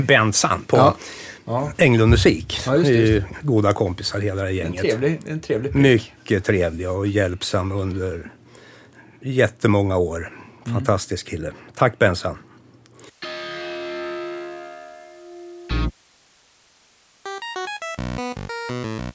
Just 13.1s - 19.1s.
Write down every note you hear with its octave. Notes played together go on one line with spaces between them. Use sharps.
F4 D#5
A#1 D#3
G4
A#5
F#4
G#5
E5
B1
B3
G1
A#4
B2
A2
B1